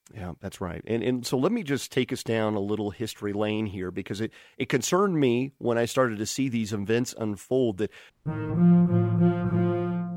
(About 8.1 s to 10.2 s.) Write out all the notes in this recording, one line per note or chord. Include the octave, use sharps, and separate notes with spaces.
A2 D#3
F3
A2 F3
F3
A2 F3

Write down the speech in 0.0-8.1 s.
Yeah, that's right. And and so let me just take us down a little history lane here because it, it concerned me when I started to see these events unfold that